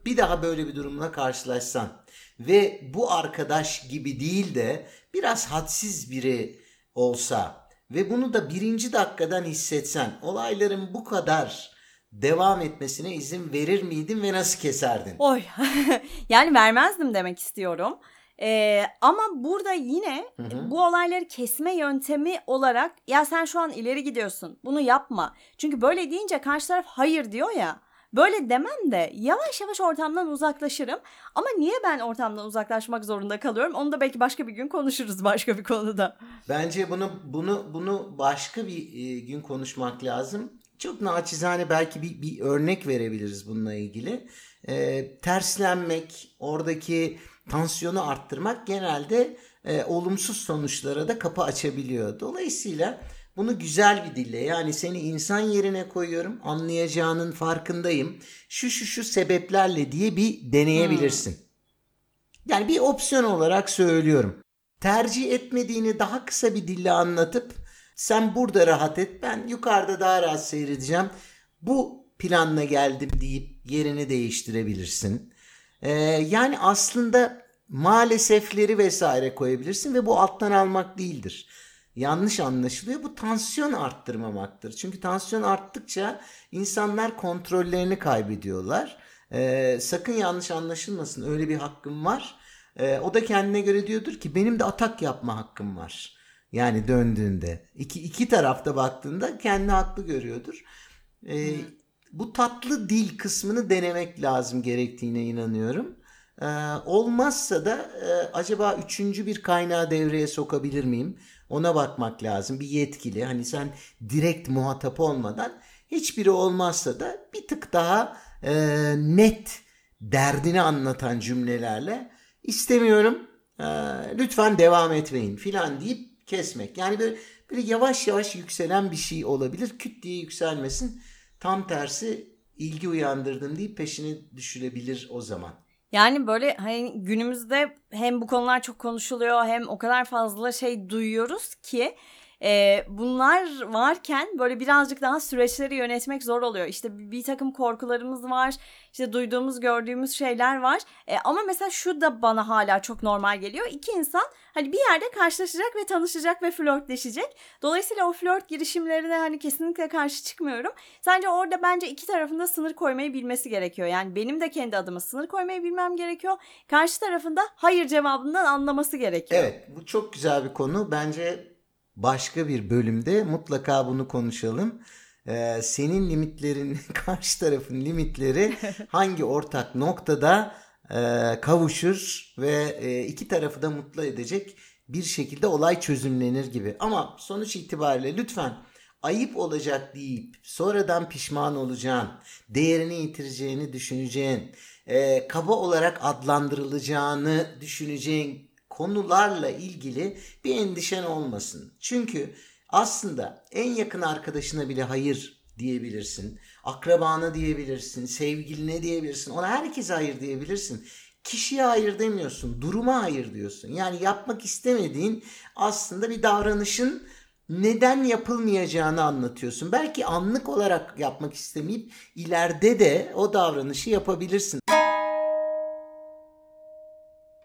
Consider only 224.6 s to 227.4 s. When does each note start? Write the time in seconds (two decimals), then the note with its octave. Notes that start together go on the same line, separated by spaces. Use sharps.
224.68 D#4 D#5 G#5 B5